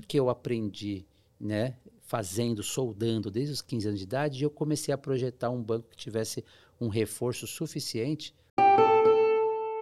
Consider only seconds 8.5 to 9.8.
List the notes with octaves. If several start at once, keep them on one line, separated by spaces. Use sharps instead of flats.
G4
A4
A4